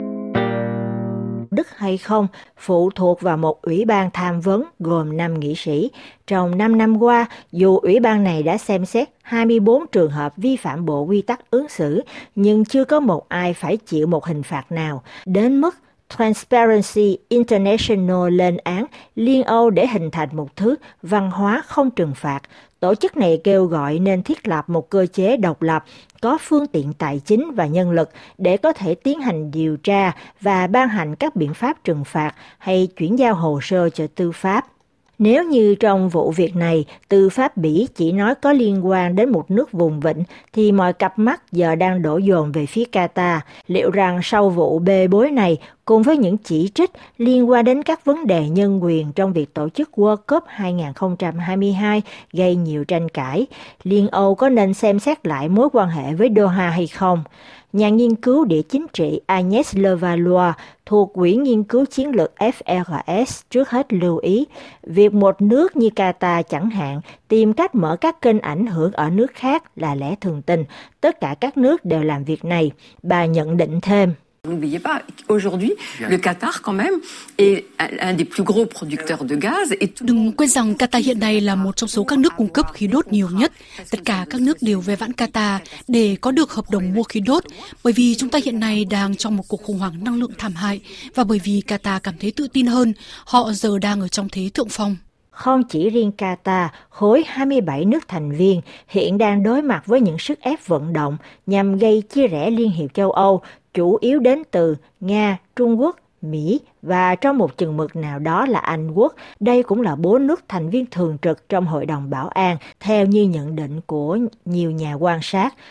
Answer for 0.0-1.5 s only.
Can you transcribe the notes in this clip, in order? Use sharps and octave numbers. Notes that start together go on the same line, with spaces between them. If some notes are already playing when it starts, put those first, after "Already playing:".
Already playing: G#3 C4 E4
A#2 G3 A#3 D4 G4